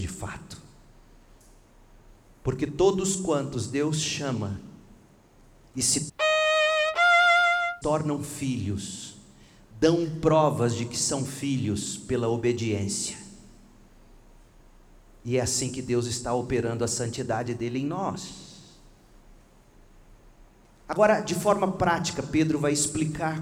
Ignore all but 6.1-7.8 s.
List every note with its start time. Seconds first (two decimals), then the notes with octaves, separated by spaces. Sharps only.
6.20 D#5
6.96 F5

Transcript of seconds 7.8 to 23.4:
tornam filhos, dão provas de que são filhos pela obediência. E é assim que Deus está operando a santidade dele em nós. Agora, de forma prática, Pedro vai explicar